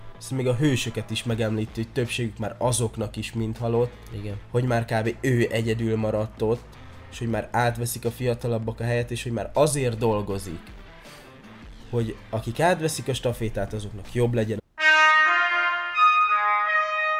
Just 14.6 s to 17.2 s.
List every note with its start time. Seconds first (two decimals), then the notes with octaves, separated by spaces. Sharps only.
14.79 D#4
15.24 F4
15.94 D#6
16.28 G#3
16.65 D#5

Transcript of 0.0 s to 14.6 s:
ezt még a hősöket is megemlíti, hogy többségük már azoknak is mind halott, igen. hogy már kb. ő egyedül maradt ott, és hogy már átveszik a fiatalabbak a helyet, és hogy már azért dolgozik, hogy akik átveszik a stafétát, azoknak jobb legyen